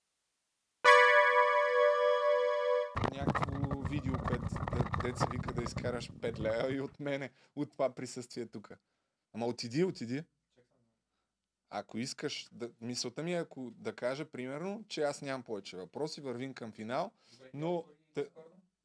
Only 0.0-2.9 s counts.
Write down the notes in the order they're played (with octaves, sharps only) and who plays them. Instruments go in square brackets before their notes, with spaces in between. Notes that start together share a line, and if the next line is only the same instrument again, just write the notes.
[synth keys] B4 D5 B5 C#6 G#6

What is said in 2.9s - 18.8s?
някакво видео, което да, дет се вика да изкараш 5 лева и от мене, от това присъствие тук. Ама отиди, отиди. Ако искаш, да, мисълта ми е ако да кажа примерно, че аз нямам повече въпроси, вървим към финал, но... Те...